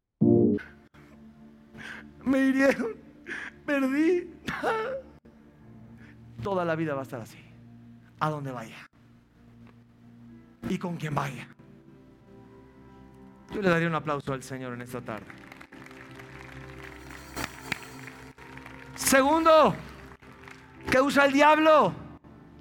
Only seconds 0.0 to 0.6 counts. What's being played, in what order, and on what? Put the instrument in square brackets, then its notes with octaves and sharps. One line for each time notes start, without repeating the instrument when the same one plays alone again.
[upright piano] G2 [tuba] A#2
[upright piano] G#3